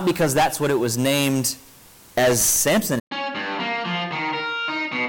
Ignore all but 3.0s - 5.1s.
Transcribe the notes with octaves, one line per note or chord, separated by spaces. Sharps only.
C#4
G2
A#3
F3
D#3
A#4
D#4
B2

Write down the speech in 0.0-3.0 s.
because that's what it was named as Samson